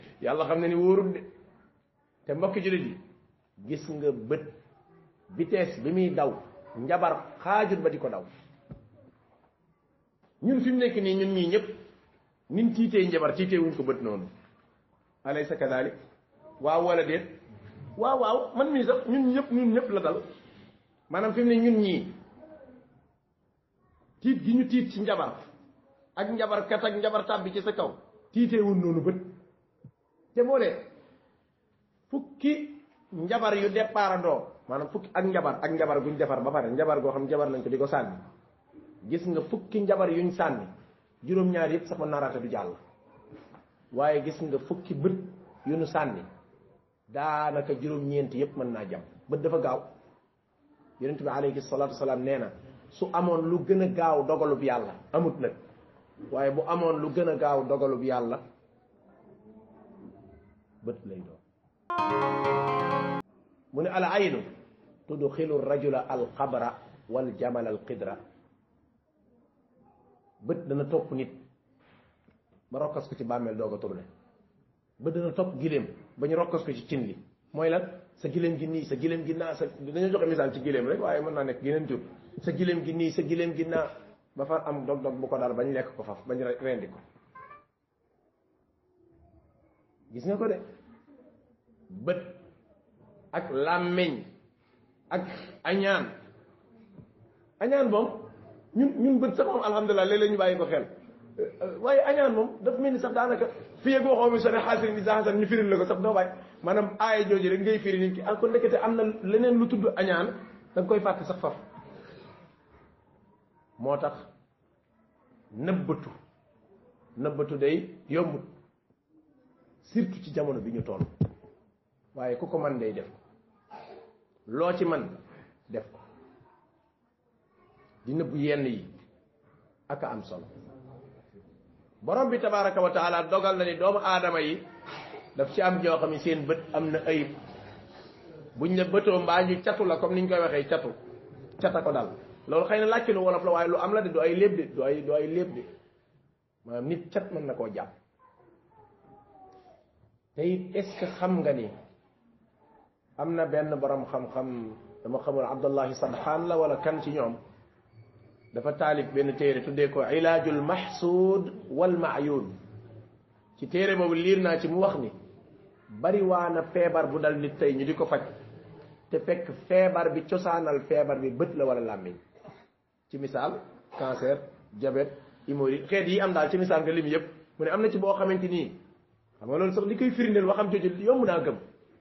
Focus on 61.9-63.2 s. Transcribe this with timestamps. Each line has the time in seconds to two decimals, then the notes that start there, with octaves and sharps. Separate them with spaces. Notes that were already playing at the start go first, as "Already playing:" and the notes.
Already playing: F4
61.98 D#4
62.10 C#3
62.21 C#4
62.44 C#3 A#3
62.67 C4
62.79 F3
62.91 C#4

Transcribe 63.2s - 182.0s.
Mu ne al aynu tudxilu rajula al xabra wal jamal al qidra bët dana topp nit ba rokkas ko ci bàmmeel doog a tourné bët dana topp gileem ba ñu rokkas ko ci cin li mooy lan sa gileem gi nii sa gileem gi naa sa dañoo joxe misaal ci gileem rek waaye mën naa nekk geneen jur sa gileem gi nii sa gileem gi naa ba fa am dog dog bu ko daal bañ lekk ko faf bañ rendi ko gis nga ko de? Bët ak làmmeñ ak añaan añaan moom ñun ñun bët sax moom alhamdulilah léeg-léeg ñu bàyyi ko xel. Waaye añaan moom dafa mel ni sax daanaka fii ak waxoo mi sone xaasiri ni saxasan ñu firil la ko sax doo bàyyi. Maanaam aaya jooju rek ngay firi nit ki ak ko ndekete am na leneen lu tudd añaan da nga koy fàtte sax faf moo tax nëbbatu nëbbatu day yombut surtout ci jamono bi ñu toll. Waaye ku ko man day def loo ci man def. Ko di nëbbu yenn yi aka am solo borom bi tabaraka wa taala dogal na ni doomu aadama yi daf ci am ñoo xam ne seen bët am na ayib. Buñ la bëtoo mbaa ñu catu la comme niñ koy waxee catu cata ko dal. Loolu xëy na làcc lu wolof la waaye lu am la de du ay léeb de du ay du ay léeb de. Maanaam nit cat mën na koo jàpp. Te it est ce que xam nga ni am na benn borom xam-xam dama xamul abdullahi sadxaan la wala kan ci ñoom dafa taalif benn téere tuddee ko ilaajul mahsuud wal maayuun ci téere boobu liir naa ci mu wax ni bari waana feebar bu dal nit tey ñu di ko faj te fekk feebar bi cosaanal feebar bi bët la wala làmmiñ ci misaal cancer diabète hémorroïde xeet yi am daal ci misaal nga lim yëpp mu ne am na ci boo xamante nii xam nga loolu sax li koy firndeel waxam jooju yomb naa gëm